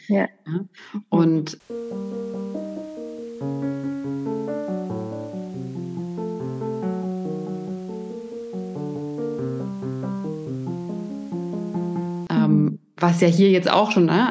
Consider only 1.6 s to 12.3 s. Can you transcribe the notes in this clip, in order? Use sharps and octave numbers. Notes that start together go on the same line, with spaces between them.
A#3
G3
A#3
G3
D#4
D#4
A#3
A#3
C#3
C#4
C#4
C#3
A3
D4
F#3
A2
D4
F#3
C3
F3
F3
A3
C3
A3
F#3
F#3
D#3
F#3
F#3
A3
A#3
A#3
F#3
D3
D3
A#3
C3
G3
C3
G3
D#3
C3
F3
G#3
C#4
F3
G#3
F3
F3